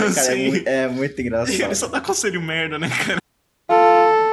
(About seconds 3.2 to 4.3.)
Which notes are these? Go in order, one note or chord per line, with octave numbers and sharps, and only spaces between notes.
F4 A4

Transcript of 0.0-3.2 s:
Cara, é, muito, é muito E ele engraçado. só dá conselho merda, né, cara?